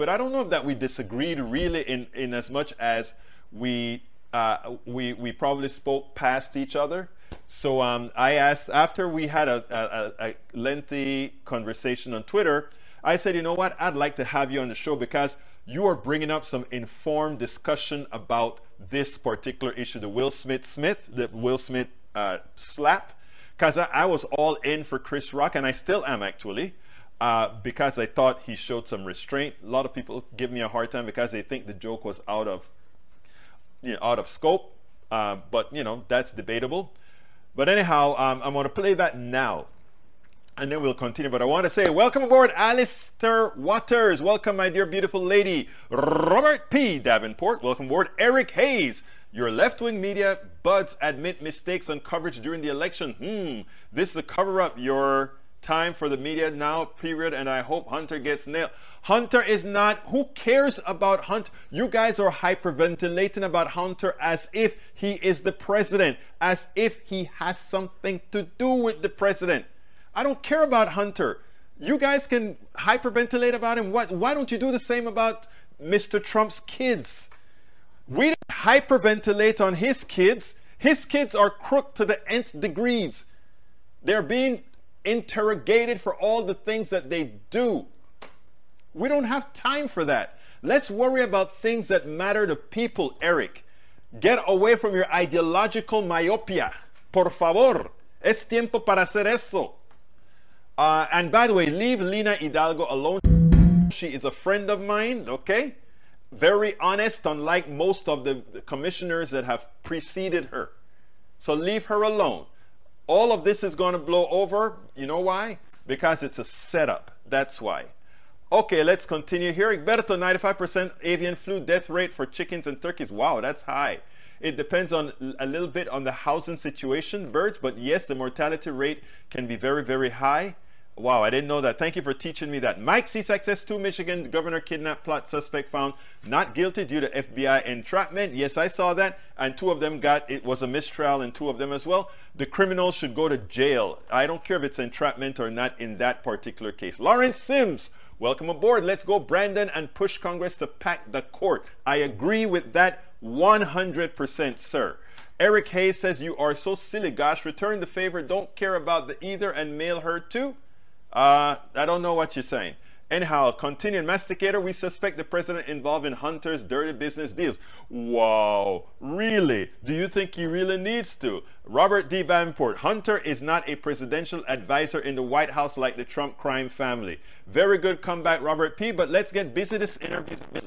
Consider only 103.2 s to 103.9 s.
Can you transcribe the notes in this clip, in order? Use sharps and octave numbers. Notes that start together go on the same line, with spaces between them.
E3
F3